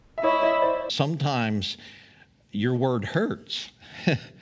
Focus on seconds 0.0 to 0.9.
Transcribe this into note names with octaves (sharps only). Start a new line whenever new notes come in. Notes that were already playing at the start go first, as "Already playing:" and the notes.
E5
E4 C#5 D#5
C#5 D#5
C5 D5